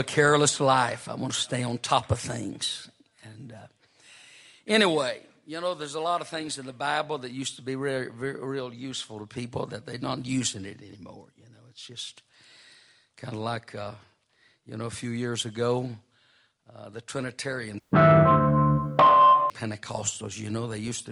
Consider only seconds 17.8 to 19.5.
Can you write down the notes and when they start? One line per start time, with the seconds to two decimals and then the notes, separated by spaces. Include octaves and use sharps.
17.93 F#2 A2 D#3 G4 E5 F#5
18.25 D2 C5
18.99 D5 F#5 C6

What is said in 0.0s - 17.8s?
a careless life. I want to stay on top of things. And uh, anyway, you know, there's a lot of things in the Bible that used to be real, real useful to people that they're not using it anymore. You know, it's just kind of like, uh, you know, a few years ago, uh, the Trinitarian